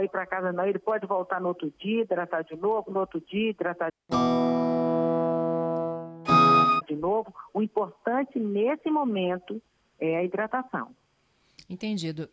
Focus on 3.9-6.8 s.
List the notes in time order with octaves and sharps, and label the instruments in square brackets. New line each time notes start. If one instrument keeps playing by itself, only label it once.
[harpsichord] B2 D6 [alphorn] E3
[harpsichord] E2 C#3 [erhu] D#6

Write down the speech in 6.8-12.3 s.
de novo. O importante nesse momento é a hidratação. Entendido.